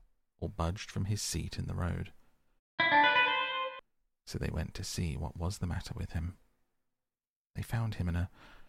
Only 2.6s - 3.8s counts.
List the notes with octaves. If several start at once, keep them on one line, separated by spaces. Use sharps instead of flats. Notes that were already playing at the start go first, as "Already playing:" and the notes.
E4
D4
B4
B4
C5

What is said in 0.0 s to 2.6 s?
or budged from his seat in the road,